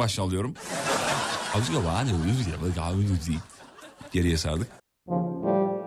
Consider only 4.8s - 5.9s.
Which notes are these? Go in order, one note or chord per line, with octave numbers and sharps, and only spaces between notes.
D#2 C#3 F3
A2 F3 G3